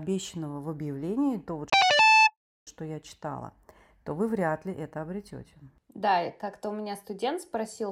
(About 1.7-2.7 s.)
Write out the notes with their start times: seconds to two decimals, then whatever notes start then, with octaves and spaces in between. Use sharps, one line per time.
1.74 G5
1.82 F#5
1.91 D5
1.99 A5